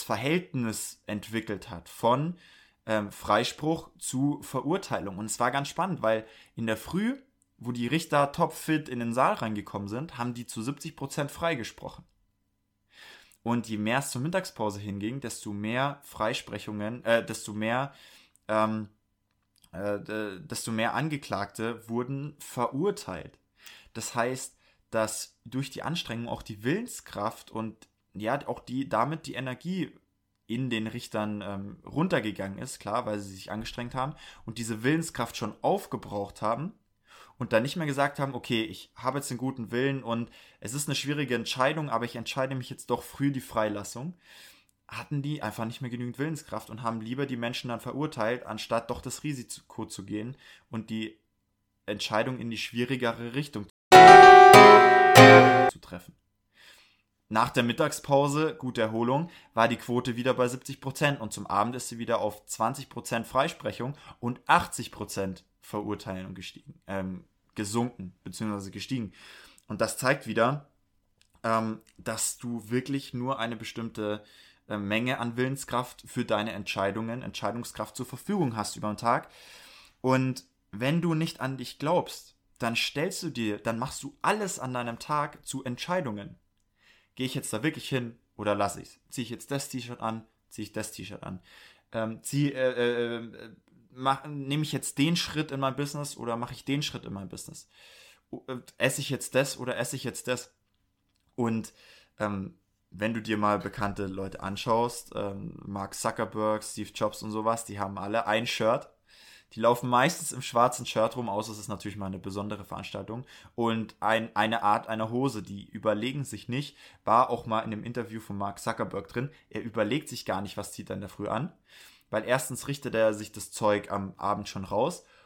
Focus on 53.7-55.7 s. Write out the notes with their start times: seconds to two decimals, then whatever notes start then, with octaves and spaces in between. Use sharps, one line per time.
53.92 E3 A3 C#4 F#4
54.07 G4
54.23 G4
54.53 G#3 C4 E4
55.15 A#2 F3 G#3 C4